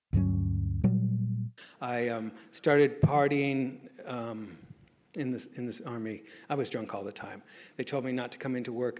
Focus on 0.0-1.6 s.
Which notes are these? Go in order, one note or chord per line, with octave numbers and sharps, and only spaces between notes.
D2 G2 F#3 C#4
A#2 F#3 G3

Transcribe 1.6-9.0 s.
I um, started partying. Um, in this, in this army. I was drunk all the time. They told me not to come into work.